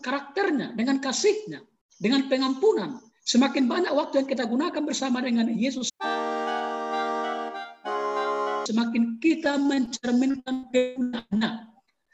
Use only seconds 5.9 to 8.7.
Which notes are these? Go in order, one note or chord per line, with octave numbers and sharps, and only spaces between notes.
A#3 D#4 G4 G5 A5
F#5 G#5
F5 G5
E5 F#5
F5 G5
G#3 C#4 F4 G#4 F#5 G#5
F5 G5
E5 F#5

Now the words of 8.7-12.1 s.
semakin kita mencerminkan kemuliaan